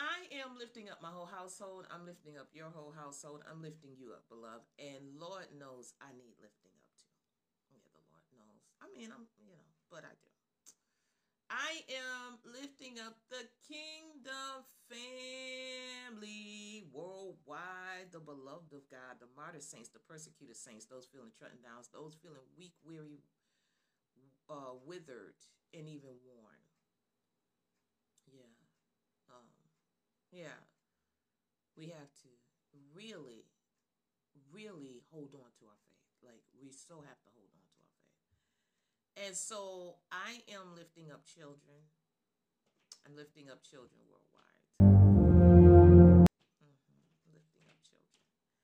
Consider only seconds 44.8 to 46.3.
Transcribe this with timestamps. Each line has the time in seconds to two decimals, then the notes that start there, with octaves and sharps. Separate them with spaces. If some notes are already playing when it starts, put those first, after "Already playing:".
Already playing: G1 G2
45.16 F1 D#2 F3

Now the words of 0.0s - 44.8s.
I am lifting up my whole household. I'm lifting up your whole household. I'm lifting you up, beloved. And Lord knows I need lifting up too. Yeah, the Lord knows. I mean, I'm, you know, but I do. I am lifting up the kingdom family worldwide, the beloved of God, the martyr saints, the persecuted saints, those feeling trodden down, those feeling weak, weary, uh, withered, and even worn. Yeah. Yeah. We have to really, really hold on to our faith. Like, we still have to hold on to our faith. And so I am lifting up children. I'm lifting up children worldwide.